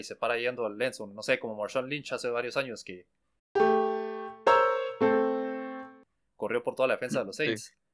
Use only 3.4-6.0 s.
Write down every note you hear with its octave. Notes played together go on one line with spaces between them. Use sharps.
A3 G4
A#4 C5 C#5 A#5 E6
A3 C4 A4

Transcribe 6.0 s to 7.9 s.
corrió por toda la defensa de los Saints.